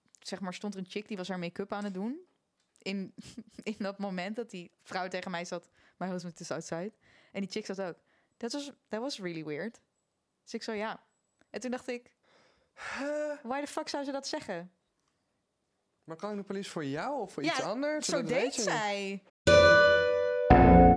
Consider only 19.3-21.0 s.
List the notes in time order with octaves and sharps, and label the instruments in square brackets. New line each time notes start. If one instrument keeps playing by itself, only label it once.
[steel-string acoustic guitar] B4 D5
[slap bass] A#1 [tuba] F2 [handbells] F#5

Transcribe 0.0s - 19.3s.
zeg maar, stond er een chick die was haar make-up aan het doen. In, in dat moment dat die vrouw tegen mij zat, my husband is outside. En die chick zat ook. Dat was, that was really weird. Dus ik zo, ja. En toen dacht ik, why the fuck zou ze dat zeggen? Maar calling de police voor jou of voor Ja, iets anders? Zo deed zij.